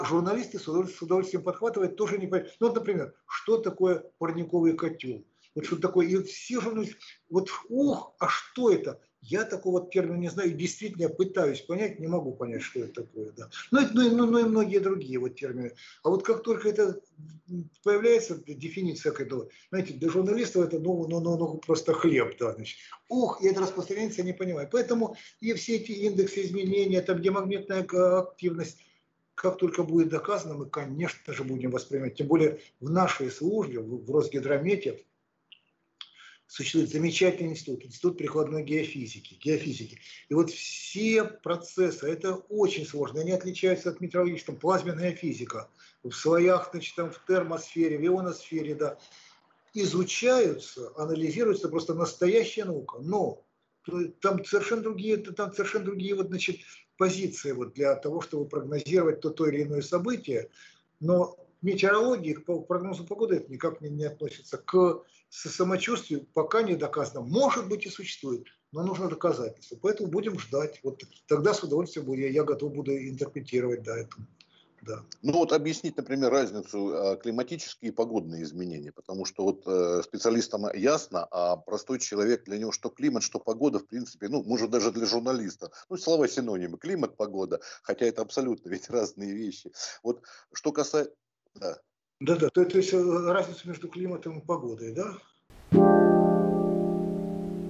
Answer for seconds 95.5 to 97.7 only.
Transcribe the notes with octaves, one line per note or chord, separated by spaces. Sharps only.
F3 G#3 D4 F4 G4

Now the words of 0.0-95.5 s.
журналисты с удовольствием, с удовольствием подхватывают, тоже не понимают. Ну, вот, например, что такое парниковый котел? Вот что такое, и все журналисты, вот, ух, а что это? Я такого термина не знаю, действительно я пытаюсь понять, не могу понять, что это такое. Да. Ну, ну, ну, ну и многие другие вот термины. А вот как только это появляется, дефиниция этого, знаете, для журналистов это ну, ну, ну, ну просто хлеб. Да, значит. Ух, и это распространяется, не понимаю. Поэтому и все эти индексы изменения, там, где магнитная активность, как только будет доказано, мы, конечно же, будем воспринимать. Тем более в нашей службе, в Росгидромете, существует замечательный институт, институт прикладной геофизики, геофизики. И вот все процессы, это очень сложно, они отличаются от метеорологического, плазменная физика, в слоях, значит, там в термосфере, в ионосфере, да, изучаются, анализируются просто настоящая наука. Но там совершенно другие, там совершенно другие вот, значит, позиции вот для того, чтобы прогнозировать то, то или иное событие. Но метеорологии, к прогнозу погоды это никак не, не относится. К самочувствию пока не доказано. Может быть и существует, но нужно доказательство. Поэтому будем ждать. Вот тогда с удовольствием буду, я, я готов буду интерпретировать да, это. Да. Ну вот объяснить, например, разницу э, климатические и погодные изменения, потому что вот э, специалистам ясно, а простой человек, для него что климат, что погода, в принципе, ну, может даже для журналиста, ну, слова синонимы, климат, погода, хотя это абсолютно ведь разные вещи. Вот что касается, да. Да-да, то, то есть э, разница между климатом и погодой, да?